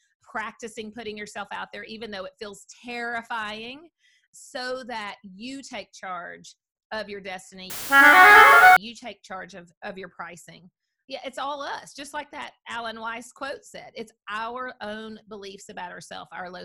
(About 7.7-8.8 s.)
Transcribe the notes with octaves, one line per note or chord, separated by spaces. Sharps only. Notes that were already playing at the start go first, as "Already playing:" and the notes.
C#4
D4
F#4
G#4
A4
C#5
F5
F#5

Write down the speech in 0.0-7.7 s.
practicing putting yourself out there, even though it feels terrifying, so that you take charge of your destiny.